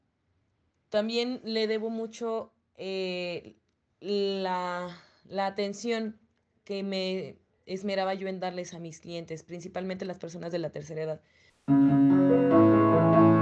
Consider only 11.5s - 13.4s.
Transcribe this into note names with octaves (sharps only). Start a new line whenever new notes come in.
C#3
C#3
F#3
B3
A2
G#3
E3
A2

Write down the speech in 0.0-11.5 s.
también le debo mucho eh, la, la atención que me esmeraba yo en darles a mis clientes, principalmente las personas de la tercera edad.